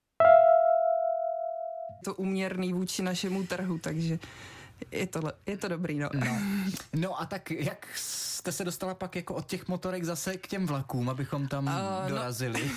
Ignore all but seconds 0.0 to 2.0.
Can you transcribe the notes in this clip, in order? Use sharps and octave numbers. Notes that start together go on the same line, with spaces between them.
E5 F5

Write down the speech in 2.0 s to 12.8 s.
to uměrný vůči našemu trhu, takže je to, je to dobrý, no. no. No a tak jak jste se dostala pak jako od těch motorek zase k těm vlakům, abychom tam uh, dorazili?